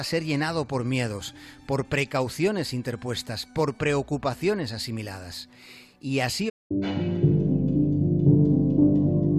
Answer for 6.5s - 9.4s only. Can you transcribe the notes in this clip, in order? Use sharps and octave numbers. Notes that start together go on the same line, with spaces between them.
G2
F3
G1
C4
G2
F3
G1
C4
G2
F3